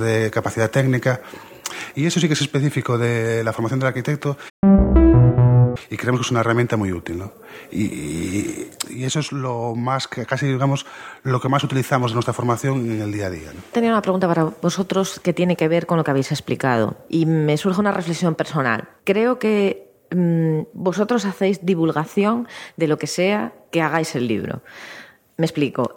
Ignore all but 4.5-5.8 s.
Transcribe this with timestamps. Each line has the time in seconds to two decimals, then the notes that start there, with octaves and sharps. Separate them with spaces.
4.63 G3
4.78 B1
4.96 E4
5.14 B2
5.38 B2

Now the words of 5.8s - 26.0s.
y creemos que es una herramienta muy útil. ¿no? Y, y- y eso es lo más, que casi digamos, lo que más utilizamos en nuestra formación en el día a día. ¿no? Tenía una pregunta para vosotros que tiene que ver con lo que habéis explicado y me surge una reflexión personal. Creo que mm, vosotros hacéis divulgación de lo que sea que hagáis el libro. Me explico.